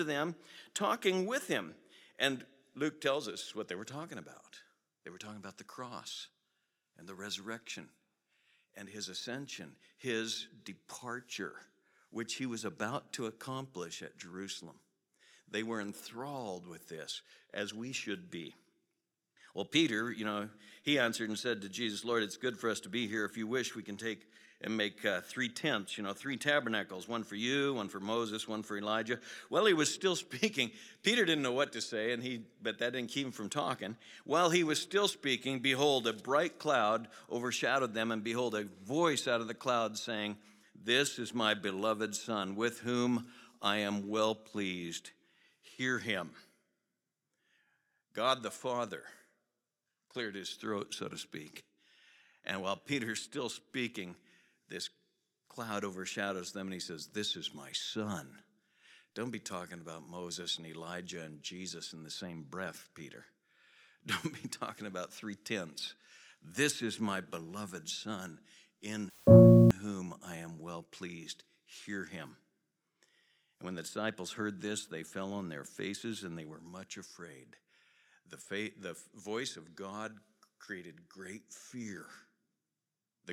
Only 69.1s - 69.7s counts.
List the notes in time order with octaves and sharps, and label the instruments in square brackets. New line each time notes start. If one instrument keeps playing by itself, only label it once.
[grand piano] A#2 F3 C#5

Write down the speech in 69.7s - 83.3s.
whom I am well pleased. Hear him. And when the disciples heard this, they fell on their faces and they were much afraid. The, fa- the voice of God created great fear, the